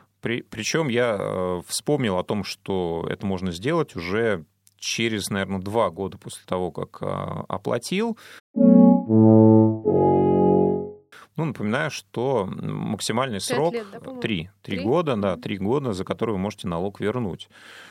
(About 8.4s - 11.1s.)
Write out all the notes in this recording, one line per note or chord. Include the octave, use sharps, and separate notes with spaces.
F#3 A3 B3 C#4
A2
F#1 G#4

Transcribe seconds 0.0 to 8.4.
при, причем я э, вспомнил о том, что это можно сделать уже через, наверное, два года после того, как э, оплатил.